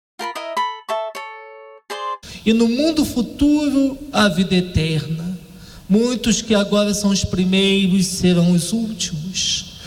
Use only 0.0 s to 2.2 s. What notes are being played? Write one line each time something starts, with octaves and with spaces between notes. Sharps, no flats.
F4 A#4 A5 B5
E4 A#4 D#5 E5
A4 B5
A4 E5 A5 C#6
A4 C#5
G#4 C5 D5 C6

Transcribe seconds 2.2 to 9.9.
e no mundo futuro a vida eterna. Muitos que agora são os primeiros serão os últimos,